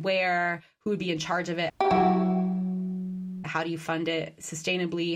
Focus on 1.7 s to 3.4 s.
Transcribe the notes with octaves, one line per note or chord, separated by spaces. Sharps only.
G4
F#3 E4 F#4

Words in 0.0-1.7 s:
Where? Who would be in charge of it?